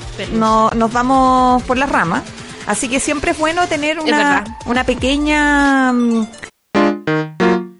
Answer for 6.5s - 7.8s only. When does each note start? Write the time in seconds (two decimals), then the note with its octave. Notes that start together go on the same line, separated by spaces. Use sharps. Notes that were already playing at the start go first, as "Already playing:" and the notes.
6.75 G#3 D4 F4
7.07 D#3
7.40 F#3 A#3 F4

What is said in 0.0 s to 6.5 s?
no, nos vamos por las ramas. Así que siempre es bueno tener una, una pequeña mm,